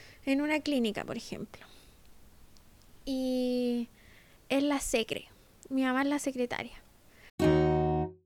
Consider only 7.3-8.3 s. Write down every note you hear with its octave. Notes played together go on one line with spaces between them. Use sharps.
D#2 D#4 F#4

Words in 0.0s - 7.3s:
en una clínica, por ejemplo, y es la secre, mi mamá es la secretaria